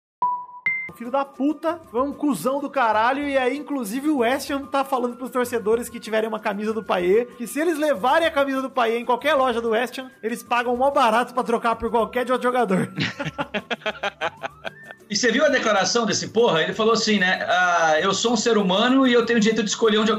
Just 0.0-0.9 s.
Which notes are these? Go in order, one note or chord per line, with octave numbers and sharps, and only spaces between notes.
B5
C7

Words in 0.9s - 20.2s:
Um filho da puta, foi um cuzão do caralho. E aí, inclusive, o West Ham tá falando pros torcedores que tiverem uma camisa do Paê que se eles levarem a camisa do Paê em qualquer loja do West Ham, eles pagam mó barato pra trocar por qualquer de outro jogador. E você viu a declaração desse porra? Ele falou assim, né? Ah, eu sou um ser humano e eu tenho o direito de escolher onde eu